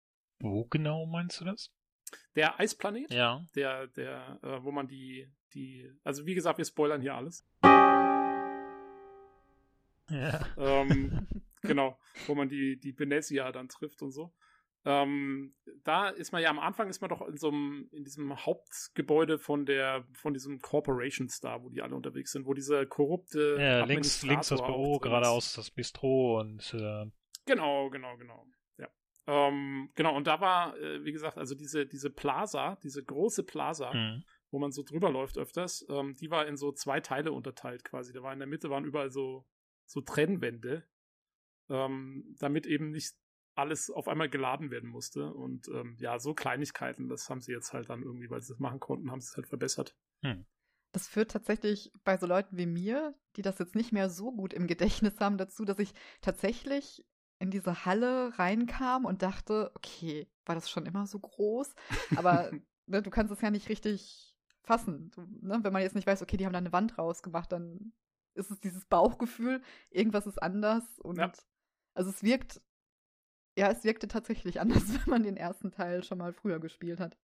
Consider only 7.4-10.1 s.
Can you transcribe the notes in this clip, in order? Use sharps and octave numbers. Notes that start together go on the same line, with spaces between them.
C#4 G4 D#5